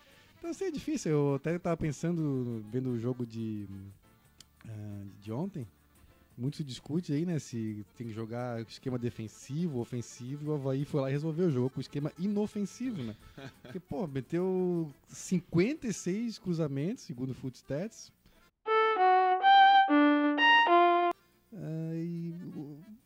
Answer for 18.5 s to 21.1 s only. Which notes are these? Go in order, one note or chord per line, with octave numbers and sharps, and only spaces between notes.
A4
F#4
G5
D4
A#5
F4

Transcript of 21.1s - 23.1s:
Uh, e uh,